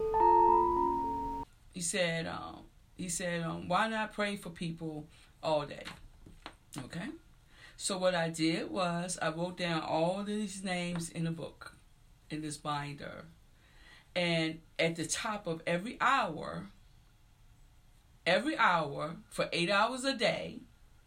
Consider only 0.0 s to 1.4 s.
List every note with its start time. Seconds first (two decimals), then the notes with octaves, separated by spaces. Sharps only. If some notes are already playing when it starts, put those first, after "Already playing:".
Already playing: A4
0.14 A5
0.20 F4 A#5
0.48 A#3 B5
0.76 C#4 A#5
1.04 A4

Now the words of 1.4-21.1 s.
He said, um, he said, um, why not pray for people all day? Okay. So what I did was I wrote down all these names in a book, in this binder. And at the top of every hour, every hour for eight hours a day,